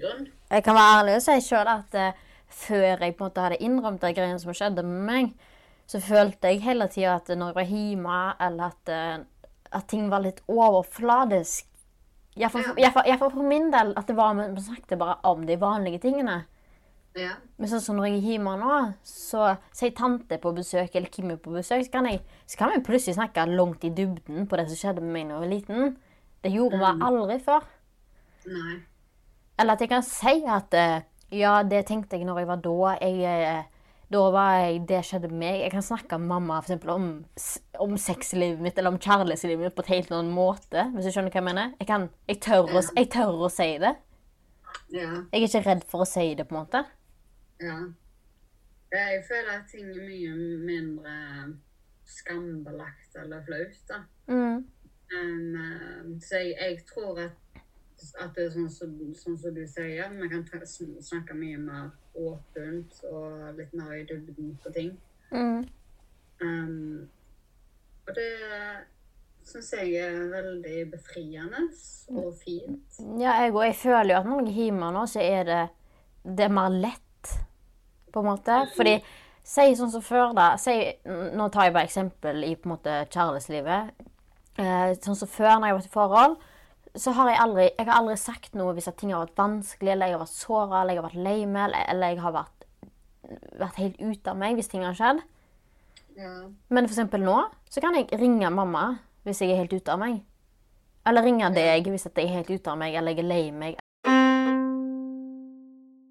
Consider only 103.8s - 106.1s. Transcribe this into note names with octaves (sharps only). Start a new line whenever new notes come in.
C4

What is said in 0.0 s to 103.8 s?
jeg kan være ærlig og si sjøl at uh, før jeg på en måte hadde innrømt de greiene som skjedde med meg, så følte jeg hele tida at når jeg var hjemme, eller at, eh, at ting var litt overfladisk Iallfall for min del at det var vi snakket bare om de vanlige tingene. Ja. Men sånn som når jeg er hjemme nå, så sier tante på besøk, eller Kim på besøk, så kan, jeg, så kan vi plutselig snakke langt i dybden på det som skjedde med meg da jeg var liten. Det gjorde vi aldri før. Nei. Eller at jeg kan si at eh, ja, det tenkte jeg når jeg var da. Jeg, eh, da var jeg, det skjedde med meg. Jeg kan snakke med mamma for eksempel, om, om sexlivet mitt eller om kjærlighetslivet mitt på en helt annen måte. Hvis du skjønner hva jeg mener. Jeg, kan, jeg, tør, å, jeg tør å si det. Ja. Jeg er ikke redd for å si det, på en måte. Ja. Jeg føler at ting er mye mindre skambelagt eller flaut, da. Mm. Um, så jeg, jeg tror at, at det er sånn som, sånn som du sier, vi kan ta, snakke mye mer åpent og litt mer i dybden på ting. Mm. Um, og det syns jeg er veldig befriende og fint. Ja, jeg òg. Jeg føler jo at når jeg er hjemme nå, så er det Det er mer lett, på en måte. Fordi Si sånn som før, da. Si, nå tar jeg bare eksempel i på en måte kjærlighetslivet. Eh, sånn som før, når jeg var i forhold, så har jeg aldri jeg har aldri sagt noe hvis ting har vært vanskelig, eller jeg har vært såra, eller jeg har vært lei meg, eller, eller jeg har vært, vært helt ute av meg hvis ting har skjedd. Ja. Men eksempel nå så kan jeg ringe mamma hvis jeg er helt ute av meg. Eller ringe deg hvis jeg er helt ute av meg, eller jeg er lei meg,